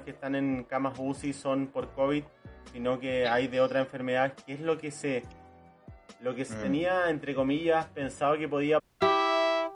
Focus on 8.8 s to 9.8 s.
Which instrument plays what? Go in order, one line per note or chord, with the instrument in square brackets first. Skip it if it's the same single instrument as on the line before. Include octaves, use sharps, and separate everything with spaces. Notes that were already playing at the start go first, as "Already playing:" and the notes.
[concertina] E4 [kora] G4 [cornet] E5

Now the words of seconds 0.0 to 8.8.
que están en camas UCI son por COVID, sino que hay de otra enfermedad, que es lo que se lo que se Mm. tenía entre comillas pensado que podía